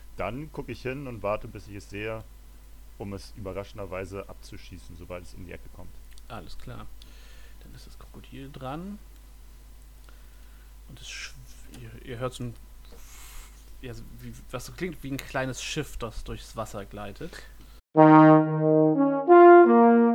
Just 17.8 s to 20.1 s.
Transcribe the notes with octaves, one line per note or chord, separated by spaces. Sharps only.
D#3
D#3
C#4
F4
A#3